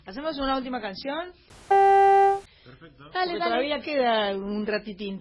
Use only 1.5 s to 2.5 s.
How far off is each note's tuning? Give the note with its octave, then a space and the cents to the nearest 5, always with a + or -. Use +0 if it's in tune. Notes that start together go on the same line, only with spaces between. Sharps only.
G4 +5